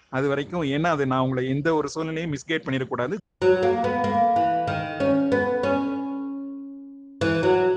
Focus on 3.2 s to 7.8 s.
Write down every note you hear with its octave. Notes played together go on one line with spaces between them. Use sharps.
F#3
A#3
B3
A#3
E3
D#3
C#4
B3
C#4
E3
F#3